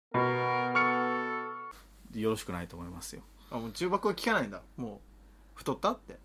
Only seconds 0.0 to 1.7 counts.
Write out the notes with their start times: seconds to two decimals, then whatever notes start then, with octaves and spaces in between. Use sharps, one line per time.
0.14 B2 B3 A#4
0.75 A4 C#6 F6 C#7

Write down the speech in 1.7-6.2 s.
っとよろしくないと思いますよ。あもう中爆は聞かないんだ。もう太ったって？